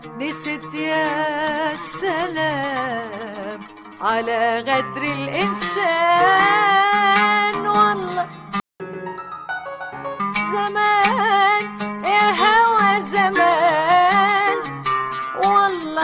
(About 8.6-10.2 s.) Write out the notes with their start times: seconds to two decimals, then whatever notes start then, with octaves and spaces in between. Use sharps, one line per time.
8.80 F#3
8.93 F#3
9.06 A#5
9.18 E6
9.31 D#6
9.49 F#5
9.66 C#5
9.81 F#5
9.92 C#2
10.05 C#5